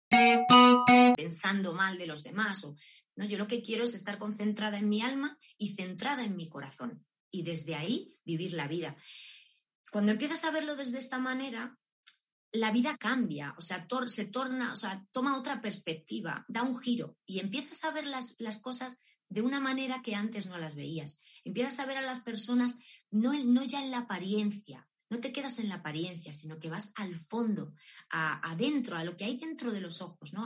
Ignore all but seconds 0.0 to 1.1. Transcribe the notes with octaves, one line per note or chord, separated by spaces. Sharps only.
A#3 F#5
B3 B5 D#6
B3 F#5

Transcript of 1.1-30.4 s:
pensando mal de los demás. O, ¿no? Yo lo que quiero es estar concentrada en mi alma y centrada en mi corazón y desde ahí vivir la vida. Cuando empiezas a verlo desde esta manera, la vida cambia, o sea, se torna, o sea, toma otra perspectiva, da un giro y empiezas a ver las, cosas de una manera que antes no las veías. Empiezas a ver a las personas no, no ya en la apariencia, no te quedas en la apariencia, sino que vas al fondo, adentro, a, lo que hay dentro de los ojos, ¿no?